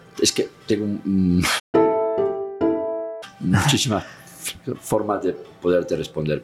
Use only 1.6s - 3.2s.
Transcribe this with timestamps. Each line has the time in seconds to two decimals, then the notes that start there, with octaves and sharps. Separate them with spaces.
1.74 E4 A4
2.18 G4
2.61 E4 A4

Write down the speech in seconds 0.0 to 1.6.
es que tengo mm,